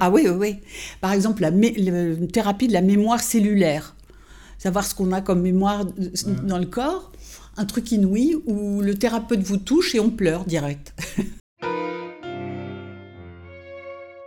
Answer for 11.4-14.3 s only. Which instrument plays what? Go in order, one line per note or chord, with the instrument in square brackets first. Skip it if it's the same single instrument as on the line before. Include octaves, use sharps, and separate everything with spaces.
[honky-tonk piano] F3 A#4 B4 [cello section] D#4 F4
[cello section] G2 C3 D4 [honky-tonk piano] F4
[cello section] F2
C#5